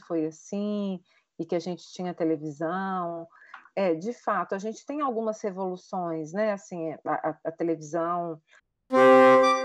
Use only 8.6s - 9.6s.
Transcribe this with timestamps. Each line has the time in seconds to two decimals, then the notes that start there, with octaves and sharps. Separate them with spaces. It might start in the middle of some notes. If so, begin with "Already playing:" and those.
8.92 C4 G4
9.42 D6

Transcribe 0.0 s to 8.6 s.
foi assim e que a gente tinha televisão. É, de fato, a gente tem algumas revoluções, né? Assim, a, a, a televisão,